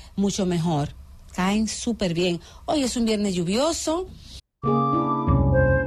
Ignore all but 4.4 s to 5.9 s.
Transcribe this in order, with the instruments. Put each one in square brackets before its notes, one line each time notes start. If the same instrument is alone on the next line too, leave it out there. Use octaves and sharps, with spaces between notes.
[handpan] C#3 A#3 G#4 [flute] D6
[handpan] D4 E4
[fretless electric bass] E1 C2 F#2 [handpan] C#4
[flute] C5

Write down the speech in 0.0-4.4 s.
mucho mejor. Caen súper bien. Hoy es un viernes lluvioso,